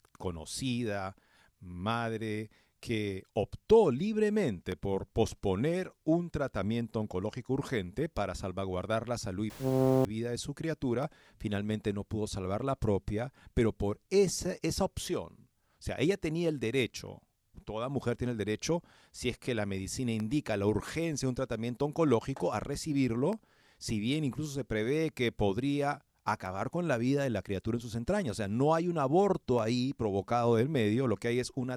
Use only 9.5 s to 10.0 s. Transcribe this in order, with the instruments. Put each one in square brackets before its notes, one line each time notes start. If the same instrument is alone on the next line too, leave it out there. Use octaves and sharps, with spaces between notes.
[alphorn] C3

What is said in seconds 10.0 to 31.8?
vida de su criatura, finalmente no pudo salvar la propia, pero por esa, esa opción, o sea, ella tenía el derecho toda mujer tiene el derecho, si es que la medicina indica la urgencia de un tratamiento oncológico, a recibirlo, si bien incluso se prevé que podría acabar con la vida de la criatura en sus entrañas. O sea, no hay un aborto ahí provocado del medio, lo que hay es una